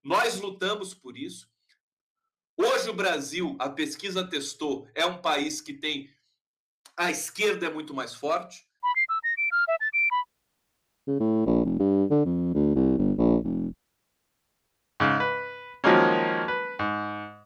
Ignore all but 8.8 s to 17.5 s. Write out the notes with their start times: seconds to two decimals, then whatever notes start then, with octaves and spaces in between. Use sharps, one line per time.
8.83 B5
8.96 C7
9.09 E6
9.24 A#6
9.37 D7
9.52 F6
9.68 E5
9.81 A6
9.93 D7
10.11 B5
11.07 C#3
11.20 A2
11.46 A#1
11.65 F1
11.79 G2
12.11 D3
12.25 F2
12.54 D2
12.75 C2
12.98 G1
13.18 A#1
13.44 F1
15.00 G#2 C#3
15.20 B4
15.84 D#3 F3 F#3 G#3 A#3 C#4
16.48 B4
16.79 G#2